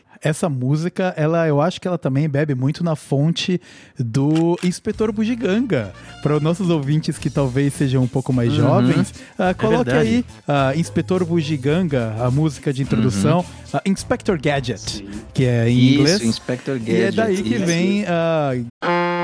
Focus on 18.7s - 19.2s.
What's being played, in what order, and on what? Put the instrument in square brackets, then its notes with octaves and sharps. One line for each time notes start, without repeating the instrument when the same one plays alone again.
[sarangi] F3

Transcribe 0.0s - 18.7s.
Essa música, ela, eu acho que ela também bebe muito na fonte do Inspetor Bugiganga. Para os nossos ouvintes que talvez sejam um pouco mais Uhum. jovens, ah, coloque verdade. aí ah, Inspetor Bugiganga, a música de introdução, Uhum. ah, Inspector Gadget, que é em Isso, inglês. Inspector E é daí Gadget, que isso. vem a